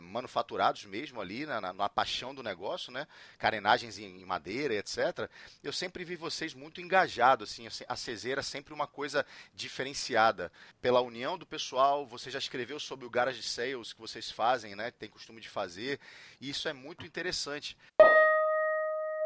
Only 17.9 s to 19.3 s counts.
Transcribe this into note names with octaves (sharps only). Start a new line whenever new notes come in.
D#5